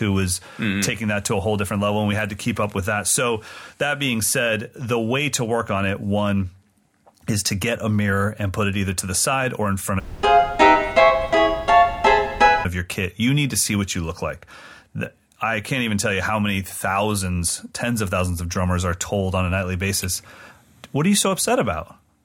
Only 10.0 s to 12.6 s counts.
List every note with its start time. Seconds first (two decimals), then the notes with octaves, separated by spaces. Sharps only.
10.23 G#4 C5 F5
10.59 D#4 G4 B4 E5
10.96 C5 E5 G#5 C#6
11.32 E4 G#4 C#5
11.68 C#5 F5 A5
12.04 G#4 C5 E5 A5
12.40 B4 E5 G#5